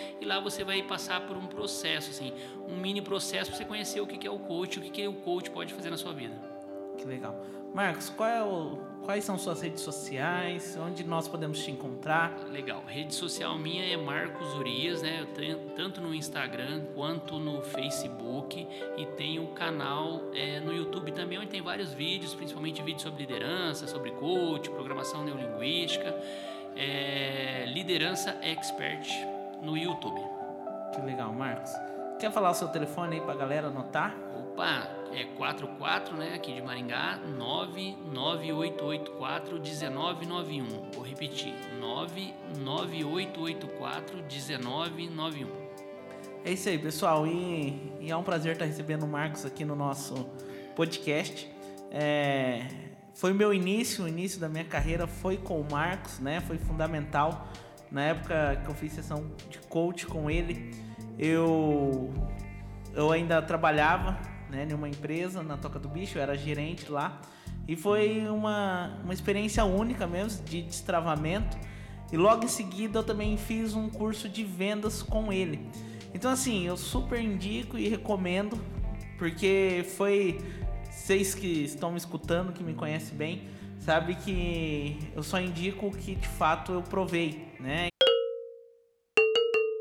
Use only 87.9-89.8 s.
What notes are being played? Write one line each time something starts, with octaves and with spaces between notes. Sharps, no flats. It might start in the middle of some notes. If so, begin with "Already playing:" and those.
C5
A#4
A4
A#4
A4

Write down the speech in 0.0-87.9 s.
E lá você vai passar por um processo, assim, um mini processo para você conhecer o que é o coach, o que o coach pode fazer na sua vida. Que legal. Marcos, é o, quais são suas redes sociais? Onde nós podemos te encontrar? Legal. Rede social minha é Marcos Urias, né? Eu tenho tanto no Instagram quanto no Facebook e tenho canal é, no YouTube também onde tem vários vídeos, principalmente vídeos sobre liderança, sobre coach, programação neurolinguística, é, liderança expert no YouTube. Que legal, Marcos. Quer falar o seu telefone aí para a galera anotar? Opa, é 44, né, aqui de Maringá, 99884 1991. Vou repetir, 99884 1991. É isso aí, pessoal, e, e, é um prazer estar recebendo o Marcos aqui no nosso podcast. É, foi meu início, o início da minha carreira foi com o Marcos, né? Foi fundamental. Na época que eu fiz sessão de coach com ele, eu eu ainda trabalhava né, em uma empresa na Toca do Bicho, eu era gerente lá. E foi uma, uma experiência única mesmo, de destravamento. E logo em seguida eu também fiz um curso de vendas com ele. Então, assim, eu super indico e recomendo, porque foi. Vocês que estão me escutando, que me conhecem bem, sabe que eu só indico o que de fato eu provei, né?